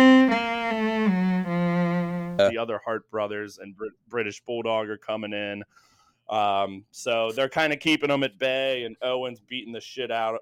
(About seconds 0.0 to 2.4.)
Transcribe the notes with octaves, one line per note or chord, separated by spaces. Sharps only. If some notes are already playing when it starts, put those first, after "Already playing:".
Already playing: C4
A#3
A3
F#3
F3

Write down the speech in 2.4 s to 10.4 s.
As the other Hart brothers and Brit- British Bulldog are coming in. Um, so they're kind of keeping them at bay, and Owen's beating the shit out,